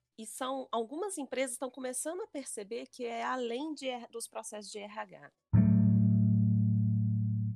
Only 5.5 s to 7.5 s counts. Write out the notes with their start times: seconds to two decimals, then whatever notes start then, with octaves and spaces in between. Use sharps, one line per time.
5.53 A2 F#3 G3 A3